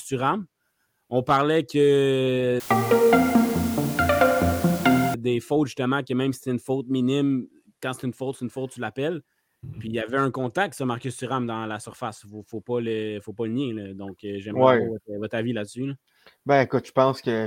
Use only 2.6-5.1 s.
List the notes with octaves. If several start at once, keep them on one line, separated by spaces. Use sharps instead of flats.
A#2 G4
A#3 A#4
F2 F5
A#3
F2
D3
F2 F5
D5
C4 F5
F2
F3
C3 F5